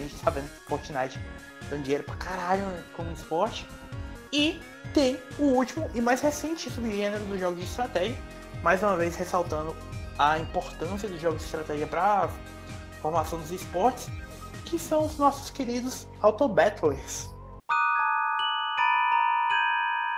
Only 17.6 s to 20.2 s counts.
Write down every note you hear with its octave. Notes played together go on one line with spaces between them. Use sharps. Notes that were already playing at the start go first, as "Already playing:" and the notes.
A#5 D6 D#6 F#6 D#7
A5 G#6
F#7
A#5 B5 A6 D7 D#7
A#5
G6 G#6 D#7 F#7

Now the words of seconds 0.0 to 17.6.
A gente tá vendo Fortnite dando dinheiro pra caralho como esporte. E tem o último e mais recente subgênero do jogo de estratégia, mais uma vez ressaltando a importância dos jogos de estratégia para formação dos esportes, que são os nossos queridos Auto Battlers,